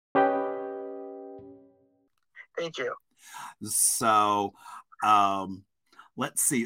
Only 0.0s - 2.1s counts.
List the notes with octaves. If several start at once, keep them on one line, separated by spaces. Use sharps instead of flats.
C#4 G4 B4 D#5 G5